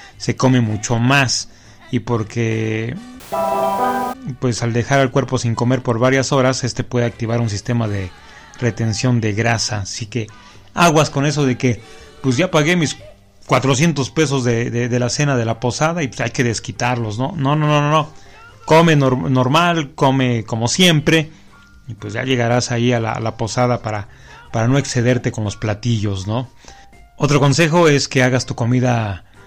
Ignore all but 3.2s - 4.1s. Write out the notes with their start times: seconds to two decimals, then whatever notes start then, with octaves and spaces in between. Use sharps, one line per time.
3.32 G3 E5
3.48 E5
3.55 G3
3.63 G5
3.79 B3
3.84 G5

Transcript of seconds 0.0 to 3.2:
se come mucho más y porque